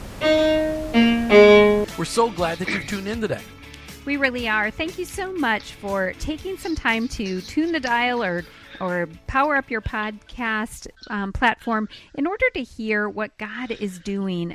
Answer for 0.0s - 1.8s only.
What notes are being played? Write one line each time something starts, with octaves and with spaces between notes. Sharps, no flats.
D#4
A#3
G#3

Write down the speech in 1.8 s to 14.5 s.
We're so glad that you've tuned in today. We really are. Thank you so much for taking some time to tune the dial or or power up your podcast um, platform in order to hear what God is doing